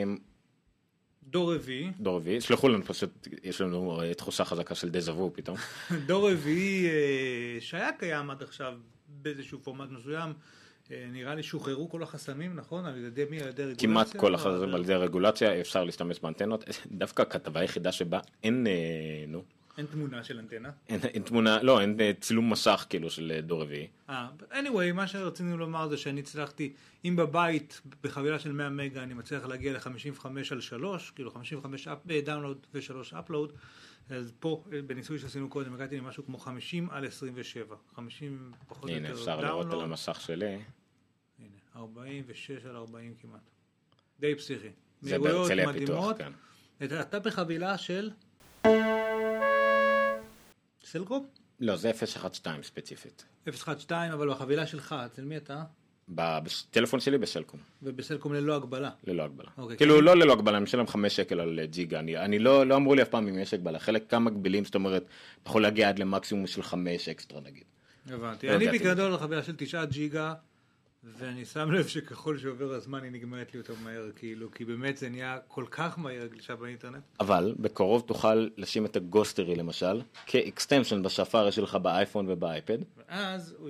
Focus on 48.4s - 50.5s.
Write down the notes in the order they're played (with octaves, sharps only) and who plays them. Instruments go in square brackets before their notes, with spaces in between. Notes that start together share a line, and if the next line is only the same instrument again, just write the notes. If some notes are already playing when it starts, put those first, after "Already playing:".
[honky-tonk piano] A3
[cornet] C#5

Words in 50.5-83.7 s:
סלקום? לא זה 012 ספציפית 012 אבל בחבילה שלך, אצל מי אתה? בטלפון שלי בסלקום ובסלקום ללא הגבלה. ללא הגבלה אוקיי, כאילו כן. לא ללא הגבלה אני משלם 5 שקל על אה, ג'יגה אני אני לא לא אמרו לי אף פעם אם יש הגבלה חלק כמה מגבילים זאת אומרת אתה יכול להגיע עד למקסימום של 5 אקסטרה נגיד. הבנתי. לא אני בגדול על חבילה של תשעה ג'יגה, ואני שם לב שככל שעובר הזמן היא נגמרת לי יותר מהר, כאילו, כי באמת זה נהיה כל כך מהר הגלישה באינטרנט. אבל בקרוב תוכל לשים את הגוסטרי למשל כ extension בספארי שלך באייפון ובאייפד ואז הוא